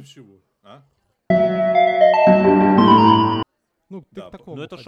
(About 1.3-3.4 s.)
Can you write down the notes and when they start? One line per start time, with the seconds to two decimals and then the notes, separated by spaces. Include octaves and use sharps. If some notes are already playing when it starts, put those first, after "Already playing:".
Already playing: F#3 E5
1.75 F5
1.87 E5
2.01 D#5
2.14 A5
2.27 F#3
2.44 G2 G3
2.60 G2 G3
2.77 A2 A3 C6
2.88 B5
2.98 A#5
3.08 B5